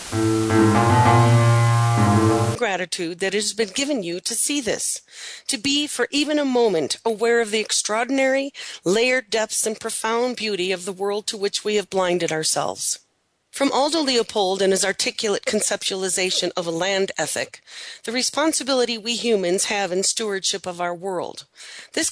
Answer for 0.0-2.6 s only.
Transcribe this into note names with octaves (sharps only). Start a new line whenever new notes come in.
A2
A2
G#2
A#2
B2
A#2
G#2
A#2
A2
A#2